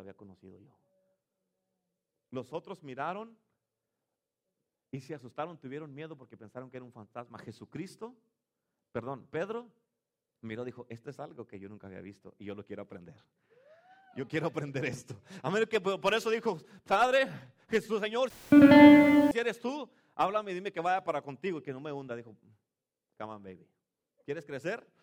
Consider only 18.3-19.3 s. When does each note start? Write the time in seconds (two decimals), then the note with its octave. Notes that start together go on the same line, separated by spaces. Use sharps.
18.52 D4
18.62 C#4
18.71 D4